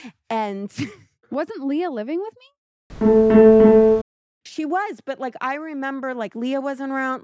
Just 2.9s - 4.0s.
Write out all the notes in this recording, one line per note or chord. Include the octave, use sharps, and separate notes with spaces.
A3
A3
A3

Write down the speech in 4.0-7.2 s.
She was, but like I remember like Leah wasn't around.